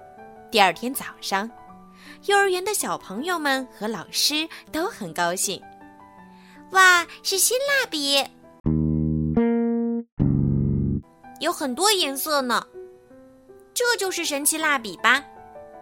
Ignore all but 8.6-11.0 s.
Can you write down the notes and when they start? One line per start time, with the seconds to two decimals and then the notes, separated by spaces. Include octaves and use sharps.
8.66 D#2
9.37 A#3
10.20 F#1 C#2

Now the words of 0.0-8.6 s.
第二天早上，幼儿园的小朋友们和老师都很高兴。哇，是新蜡笔，